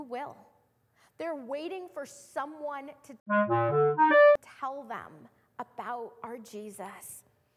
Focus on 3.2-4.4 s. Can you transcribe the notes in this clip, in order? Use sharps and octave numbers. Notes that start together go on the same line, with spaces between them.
G#3
A#2
D3
D#4
D5